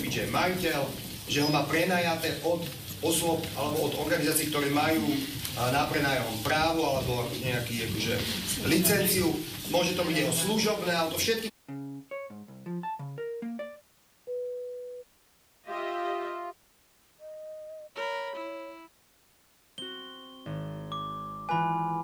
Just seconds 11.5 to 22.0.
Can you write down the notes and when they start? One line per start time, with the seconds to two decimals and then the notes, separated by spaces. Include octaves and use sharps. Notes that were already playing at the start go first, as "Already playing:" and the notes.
11.68 C#3
12.11 C#5
12.30 G#2
12.48 C2
12.66 F3
12.83 A5
12.99 C#3
13.18 A#4
13.42 A#3
13.59 D5
14.27 B4
15.67 F4 G4 D#5 E5
17.20 D#5
17.95 A#4 C#5 B5
18.36 E4
19.78 C4 F#4 G7
20.46 G#1
20.92 D6
21.49 E3 F4 B4 G#5 B5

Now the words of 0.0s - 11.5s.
byť, že je majiteľ, že ho má prenajaté od osôb alebo od organizácií, ktoré majú a, na prenajom právo alebo nejaký akože, licenciu. Môže to byť jeho služobné auto, všetky